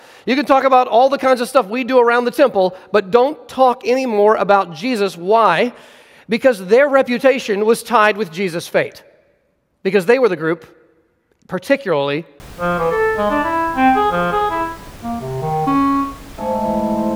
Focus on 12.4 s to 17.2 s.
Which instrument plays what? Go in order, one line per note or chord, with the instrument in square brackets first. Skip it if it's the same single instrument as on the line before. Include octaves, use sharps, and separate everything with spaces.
[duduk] F3
E3
A4
G#3
D4
E4
C4
G#4
F3
G#4
E4
[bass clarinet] A#3
C3
D#3
C#4
[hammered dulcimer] G#2 A3 A4 G#5
E3
C5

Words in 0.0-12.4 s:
You can talk about all the kinds of stuff we do around the temple, but don't talk anymore about Jesus. Why? Because their reputation was tied with Jesus' fate. Because they were the group, particularly,